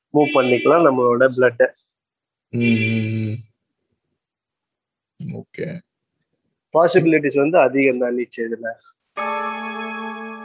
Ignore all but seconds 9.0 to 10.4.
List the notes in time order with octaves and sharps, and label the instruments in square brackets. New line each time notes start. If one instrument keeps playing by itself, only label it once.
[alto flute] A3 [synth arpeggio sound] G#4 C#6 [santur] D5 A5 E6 [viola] G#5